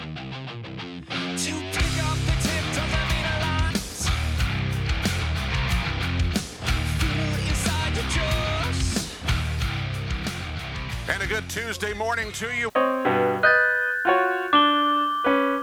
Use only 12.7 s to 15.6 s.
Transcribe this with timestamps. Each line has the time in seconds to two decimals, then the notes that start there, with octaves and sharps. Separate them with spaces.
12.75 C4 C#5 D#5
13.05 G2 B2 B3
13.43 B4 D#5 F#6 G6 A6
14.05 F4 F#4 C#5
14.53 D4 D6 G7
15.24 C#4 B4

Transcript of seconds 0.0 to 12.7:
Good Tuesday morning to you.